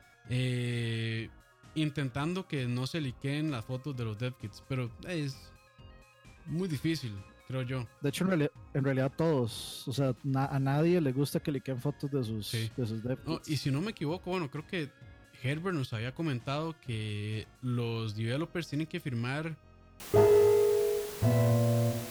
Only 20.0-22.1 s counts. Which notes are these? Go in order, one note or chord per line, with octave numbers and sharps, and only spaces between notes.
G#4 A#4 E5 G#5 A5
A#2 B3 E5